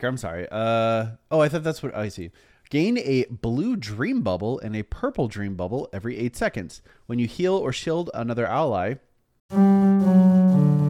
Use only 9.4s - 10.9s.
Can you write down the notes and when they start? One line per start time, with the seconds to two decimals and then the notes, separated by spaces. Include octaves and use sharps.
9.52 G3
10.02 F#3
10.50 D3